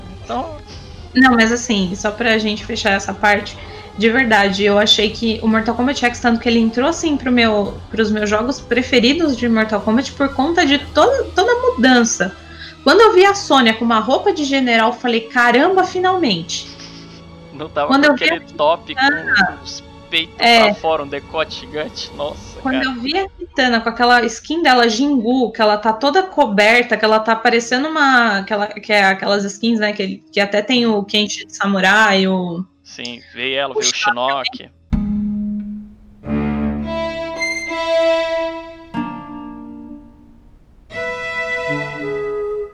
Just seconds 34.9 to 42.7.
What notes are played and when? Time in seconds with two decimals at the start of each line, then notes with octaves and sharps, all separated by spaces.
34.93 G#3
36.26 D2
36.84 E4
37.38 C7
37.69 E4
38.94 A#3 D4
40.91 B4 E5
41.67 D3
42.01 G#4